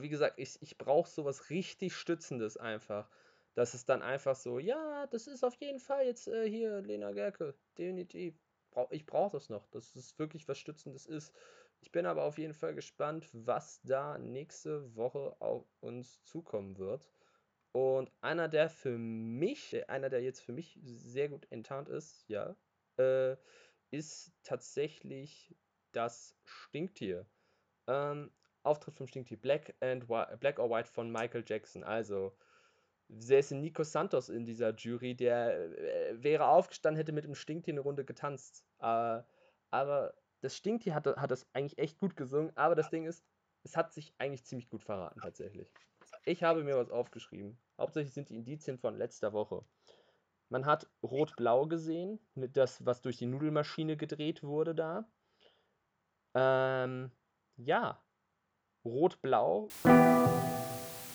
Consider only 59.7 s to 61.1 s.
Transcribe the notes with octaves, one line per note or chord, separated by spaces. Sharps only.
E3 B3 E4 G4